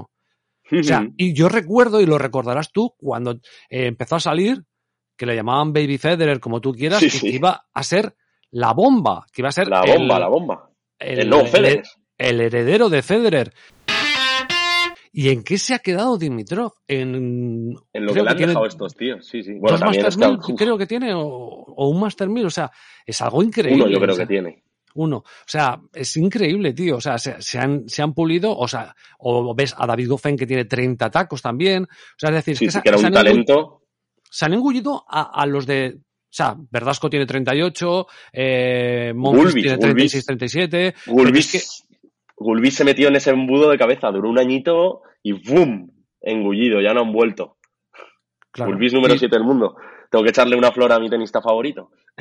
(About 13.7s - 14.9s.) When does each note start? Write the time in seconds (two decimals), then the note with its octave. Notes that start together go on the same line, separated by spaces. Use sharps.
13.89 A3 G#4
14.02 D4
14.15 C4
14.50 F4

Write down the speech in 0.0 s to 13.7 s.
O sea, y yo recuerdo, y lo recordarás tú, cuando eh, empezó a salir, que le llamaban Baby Federer, como tú quieras, Sí, que iba a ser la bomba, que iba a ser la el- bomba, la bomba. el, el- Federer. el heredero de Federer.